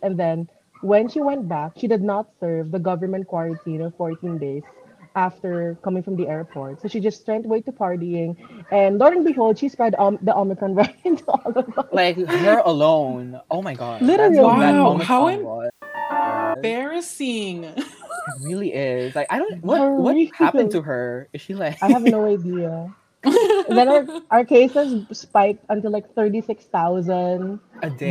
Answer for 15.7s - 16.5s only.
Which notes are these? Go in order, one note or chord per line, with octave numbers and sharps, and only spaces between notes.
D5
A5 A#5
C#4 D4 F4 A5
A2 C#6
E4 F#4 A4 G#5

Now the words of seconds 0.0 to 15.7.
And then when she went back, she did not serve the government quarantine of 14 days after coming from the airport. So she just went away to partying. And lo and behold, she spread um, the Omicron variant to all of us. Like her alone. Oh my god. Literally. That's how bad Wow, how Omicron was.